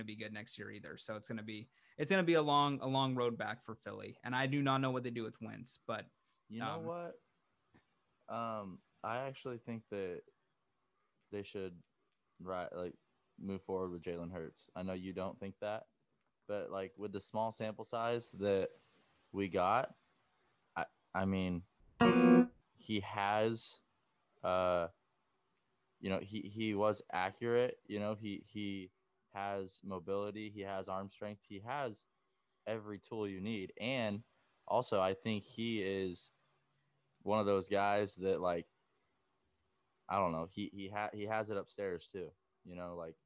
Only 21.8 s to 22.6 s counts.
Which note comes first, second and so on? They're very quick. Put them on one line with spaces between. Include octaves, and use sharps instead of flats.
A#3 F#3 F3 B3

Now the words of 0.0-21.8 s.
be good next year either. So it's going to be it's going to be a long a long road back for Philly. And I do not know what they do with Wentz, but You know Um, what? Um, I actually think that they should right like move forward with Jalen Hurts. I know you don't think that, but like with the small sample size that we got, I I mean